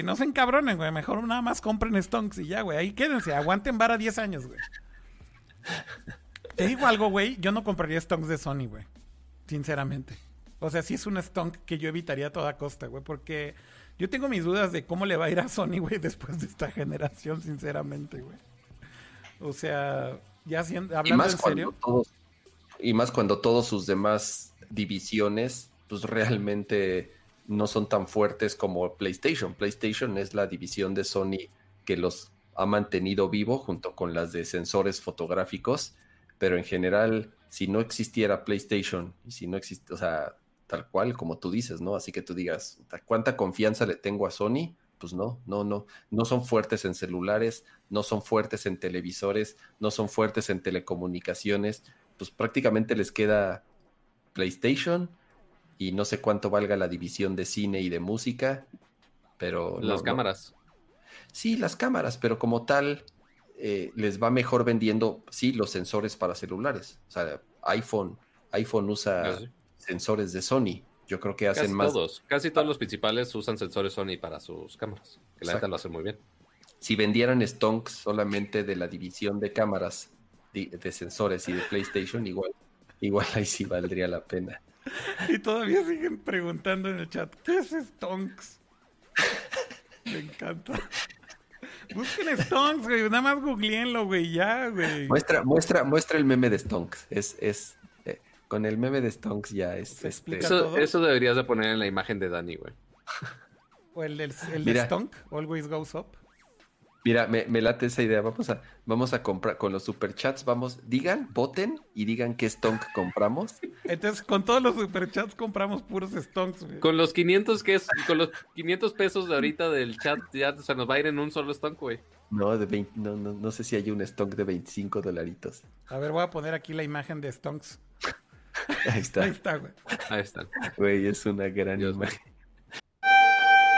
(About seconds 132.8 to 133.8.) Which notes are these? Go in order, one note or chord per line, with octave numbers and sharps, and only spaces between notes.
G5
G5